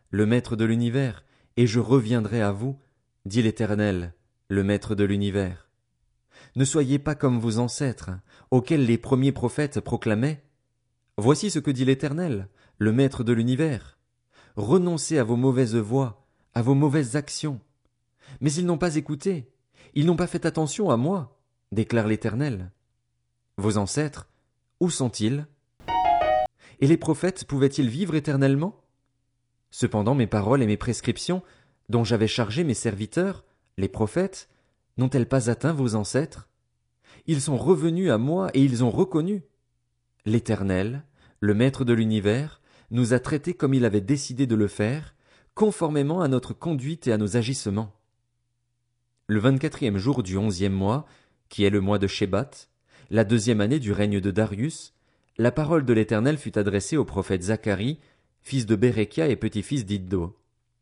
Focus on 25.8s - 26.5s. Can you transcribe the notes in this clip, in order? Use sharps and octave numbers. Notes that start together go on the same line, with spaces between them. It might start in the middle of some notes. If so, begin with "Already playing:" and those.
F#5 A#5
F5 G#5
D#5 F#5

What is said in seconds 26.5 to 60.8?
Et les prophètes pouvaient-ils vivre éternellement? Cependant mes paroles et mes prescriptions, dont j'avais chargé mes serviteurs, les prophètes, n'ont-elles pas atteint vos ancêtres? Ils sont revenus à moi et ils ont reconnu. L'Éternel, le Maître de l'univers, nous a traités comme il avait décidé de le faire, conformément à notre conduite et à nos agissements. Le vingt-quatrième jour du onzième mois, qui est le mois de Shebat, la deuxième année du règne de Darius, la parole de l'Éternel fut adressée au prophète Zacharie, fils de Bérekia et petit-fils d'Iddo.